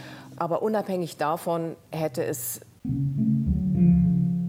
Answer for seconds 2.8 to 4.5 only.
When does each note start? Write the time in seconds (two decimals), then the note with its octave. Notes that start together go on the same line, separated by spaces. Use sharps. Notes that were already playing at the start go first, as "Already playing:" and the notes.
2.85 B3
2.89 C#3 C#4
3.17 C#3 A3
3.46 D2 F#3
3.75 C#3 F3
4.04 C#3